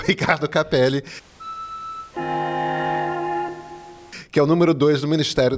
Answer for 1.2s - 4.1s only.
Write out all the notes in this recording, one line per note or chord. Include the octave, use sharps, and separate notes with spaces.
E6
D#3 C4 F4 G#5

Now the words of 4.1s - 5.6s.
que é o número dois do Ministério